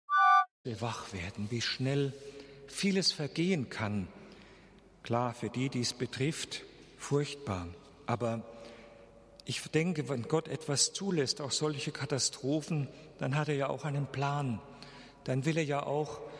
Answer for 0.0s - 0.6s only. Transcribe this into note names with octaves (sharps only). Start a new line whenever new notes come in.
F#5 G5 D6 F#6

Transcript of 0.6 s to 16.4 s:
wir wach werden, wie schnell vieles vergehen kann. Klar, für die, die es betrifft, furchtbar. Aber ich denke, wenn Gott etwas zulässt, auch solche Katastrophen, dann hat er ja auch einen Plan. Dann will er ja auch,